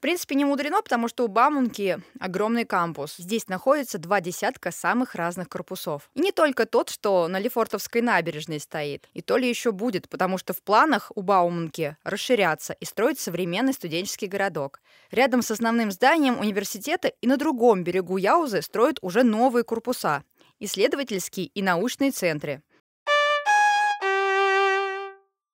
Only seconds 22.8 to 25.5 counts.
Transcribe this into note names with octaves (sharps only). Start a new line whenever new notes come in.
D5
G#5
G4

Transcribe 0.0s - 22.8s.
В принципе, не мудрено, потому что у Бауманки огромный кампус. Здесь находится два десятка самых разных корпусов. И не только тот, что на Лефортовской набережной стоит. И то ли еще будет, потому что в планах у Бауманки расширяться и строить современный студенческий городок. Рядом с основным зданием университета и на другом берегу Яузы строят уже новые корпуса– исследовательские и научные центры